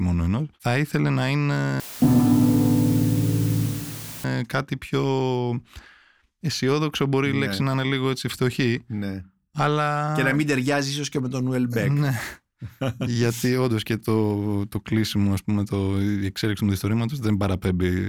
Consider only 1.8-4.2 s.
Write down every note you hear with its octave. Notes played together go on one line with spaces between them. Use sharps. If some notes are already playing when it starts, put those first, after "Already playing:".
A1 B2 D3 B3